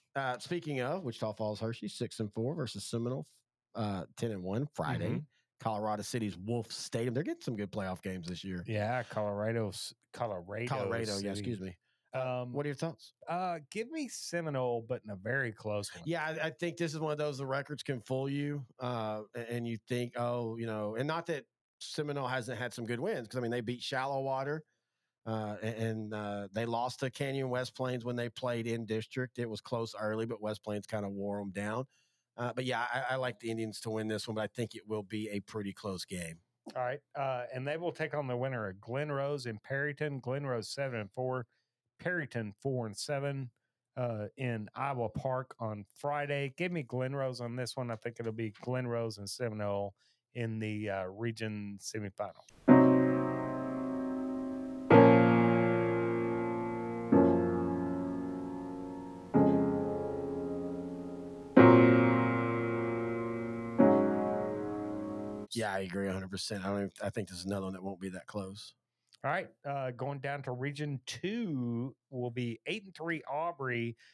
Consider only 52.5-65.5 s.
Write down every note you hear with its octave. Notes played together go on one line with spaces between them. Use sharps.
C3 F#3 C4 D#4
A#2 F3 A#3 C#4
F#2 F3 A#3 C#4
F2 C#3 G#3
A#2 F#3 C4
G#2 F#3 C#4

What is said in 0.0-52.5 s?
Uh, speaking of Wichita Falls, Hirschi six and four versus Seminole, uh, ten and one Friday. Mhm. Colorado City's Wolf Stadium. They're getting some good playoff games this year. Yeah, Colorado's Colorado. Colorado, yeah. Excuse me. Um, What are your thoughts? uh, give me Seminole, but in a very close one. Yeah, I, I think this is one of those the records can fool you, uh, and you think, oh, you know, and not that Seminole hasn't had some good wins because I mean they beat Shallowater, uh, a- and uh, they lost to Canyon West Plains when they played in district. It was close early, but West Plains kind of wore them down. Uh, but yeah, I, I like the Indians to win this one, but I think it will be a pretty close game. All right. Uh, and they will take on the winner of Glen Rose and Perryton. Glen Rose seven and four, Perryton four and seven uh, in Iowa Park on Friday. Give me Glen Rose on this one. I think it'll be Glen Rose and Seminole in the uh, region semifinals.